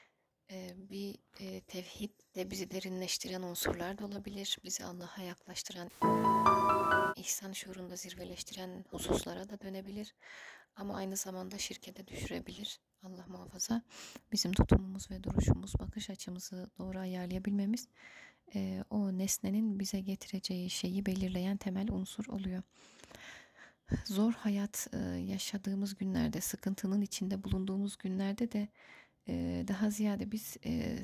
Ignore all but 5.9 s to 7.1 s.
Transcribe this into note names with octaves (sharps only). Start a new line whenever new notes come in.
A1 A2 E3 A3 B5
B5
D6
E6
F#6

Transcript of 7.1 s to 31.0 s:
ihsan şuurunda zirveleştiren hususlara da dönebilir. Ama aynı zamanda şirke de düşürebilir. Allah muhafaza bizim tutumumuz ve duruşumuz, bakış açımızı doğru ayarlayabilmemiz e, o nesnenin bize getireceği şeyi belirleyen temel unsur oluyor. Zor hayat e, yaşadığımız günlerde, sıkıntının içinde bulunduğumuz günlerde de e, daha ziyade biz e,